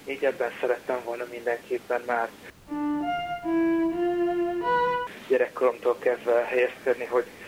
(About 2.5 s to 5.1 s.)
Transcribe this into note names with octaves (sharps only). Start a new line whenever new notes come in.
D4
F5
E4
F4
B4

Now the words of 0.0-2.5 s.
Így ebben szerettem volna mindenképpen már